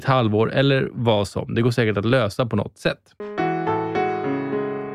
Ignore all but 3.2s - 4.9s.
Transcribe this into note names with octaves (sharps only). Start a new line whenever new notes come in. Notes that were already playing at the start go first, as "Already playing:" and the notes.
Already playing: G#3
E3 F#4
A2 A4
G#3 F#4
C#3
G#3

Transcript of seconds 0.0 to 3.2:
halvår eller vad som. Det går säkert att lösa på något sätt.